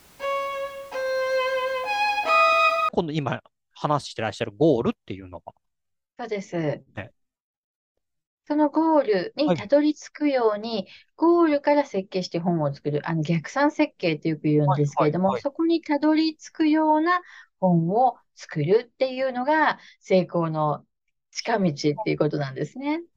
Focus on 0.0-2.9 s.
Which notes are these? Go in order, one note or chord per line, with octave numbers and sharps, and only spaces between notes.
C#5
C5
G#5
E5 D#6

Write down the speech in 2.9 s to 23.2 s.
この今話してらっしゃるゴールっていうのは。そうです。ねそのゴールにたどり着くように、ゴールから設計して本を作る。あの、逆算設計ってよく言うんですけれども、はいはいはいそこにたどり着くような本を作るっていうのが成功の近道っていうことなんですね。